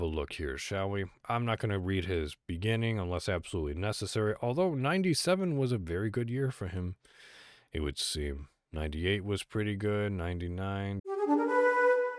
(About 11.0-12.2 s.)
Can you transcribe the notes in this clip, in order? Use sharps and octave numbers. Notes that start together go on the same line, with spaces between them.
G4
G#4
D4
A#4
B4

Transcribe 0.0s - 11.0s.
a look here, shall we? I'm not going to read his beginning unless absolutely necessary, although 97 was a very good year for him, it would seem. 98 was pretty good. 99,